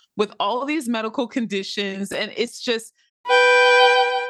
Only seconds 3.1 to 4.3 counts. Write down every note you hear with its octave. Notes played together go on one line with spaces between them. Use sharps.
B4 G5